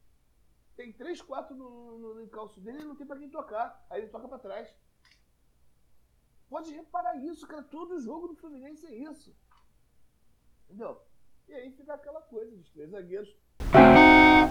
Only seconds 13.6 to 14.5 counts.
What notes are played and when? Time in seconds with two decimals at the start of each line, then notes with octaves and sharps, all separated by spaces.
13.74 C#3 A3 C4 F#4 E5 G5 G#5
13.96 D#4 F#5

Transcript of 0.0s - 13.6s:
tem três, quatro no, no, no encalço dele e não tem para quem tocar. Aí ele toca para trás. Pode reparar isso, cara. Todo jogo do Fluminense é isso. Entendeu? E aí fica aquela coisa dos três zagueiros